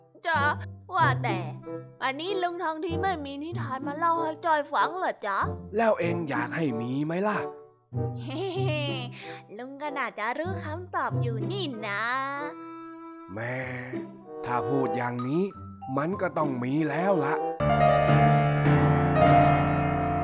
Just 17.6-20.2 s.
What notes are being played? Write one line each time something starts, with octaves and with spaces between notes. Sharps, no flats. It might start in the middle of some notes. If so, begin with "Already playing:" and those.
Already playing: D2 D3 D5
F5
D#5
D5
D2 D3 F5
F1 F2 D3
D#5
F1 D3 F5